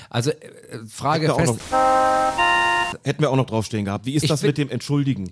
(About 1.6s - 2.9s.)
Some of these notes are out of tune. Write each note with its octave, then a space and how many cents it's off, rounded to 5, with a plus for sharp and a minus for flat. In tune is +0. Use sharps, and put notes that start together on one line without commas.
C4 +0 D#4 +0 C5 +0
F4 +0 A#5 -10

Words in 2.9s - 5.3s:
noch, hätten wir auch noch draufstehen gehabt. Wie ist das find- mit dem Entschuldigen?